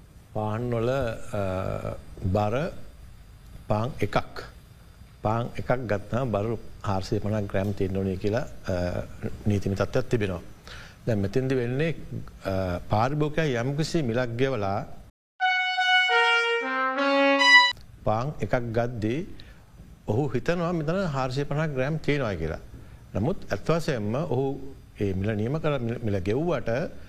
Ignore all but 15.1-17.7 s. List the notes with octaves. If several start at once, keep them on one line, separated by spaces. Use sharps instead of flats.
F#5
F#5
A#4
C4
C#4
B5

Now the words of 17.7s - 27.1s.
පාං එකක් ගද්දී ඔහු හිතනවා මෙතන හාර්සය පනක් ග්‍රෑම් තියෙනවා කියලා. නමුත් ඇත්වාසයෙන්ම ඔහු ඒ මිල නියම කර මිල ගෙව්වට